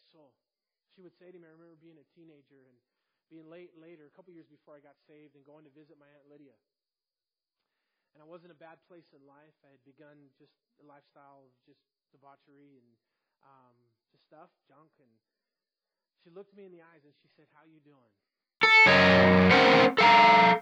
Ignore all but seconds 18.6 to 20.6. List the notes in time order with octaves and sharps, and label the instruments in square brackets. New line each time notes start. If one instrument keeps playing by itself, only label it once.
[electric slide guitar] A4
F#2 C#5 D#5
A3 C4 C#4 A#4 C5 F#5
A4 F5 A#5